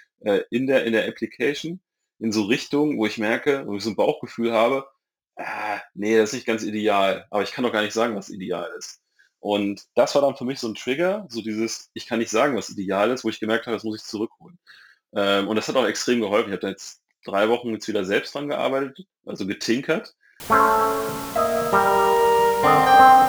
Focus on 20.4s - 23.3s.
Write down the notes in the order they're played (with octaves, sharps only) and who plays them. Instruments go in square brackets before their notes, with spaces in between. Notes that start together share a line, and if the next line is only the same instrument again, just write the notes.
[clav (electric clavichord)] A3 C#4 C5
[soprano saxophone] A#3 [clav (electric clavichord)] D#5 E5
[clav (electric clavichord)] G3 [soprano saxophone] A#4
[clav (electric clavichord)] D3 D5 D#5 [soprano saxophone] C4
[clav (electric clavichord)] C5 [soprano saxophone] G5
[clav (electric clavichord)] C4